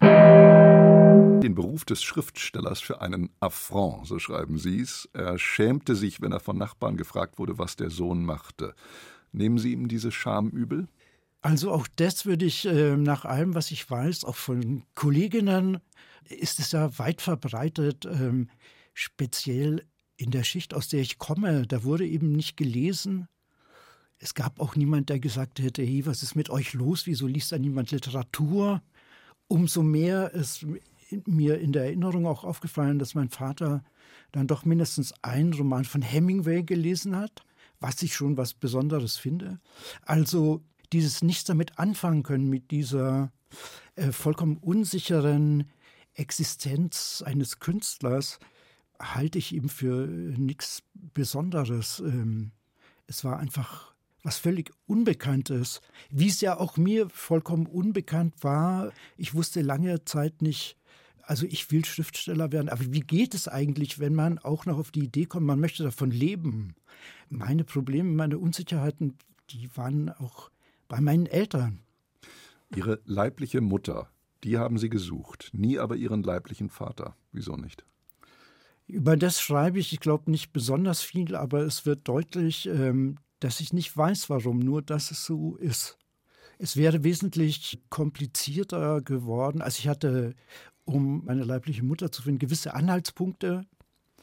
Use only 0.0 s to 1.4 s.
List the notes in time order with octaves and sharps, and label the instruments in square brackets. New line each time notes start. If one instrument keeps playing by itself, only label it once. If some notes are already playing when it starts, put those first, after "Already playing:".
[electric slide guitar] E3 G#3 G4 C#5 D#5 E5